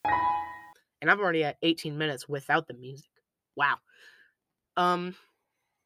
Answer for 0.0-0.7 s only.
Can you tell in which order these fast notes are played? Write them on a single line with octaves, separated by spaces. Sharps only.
G#5 A#6 B5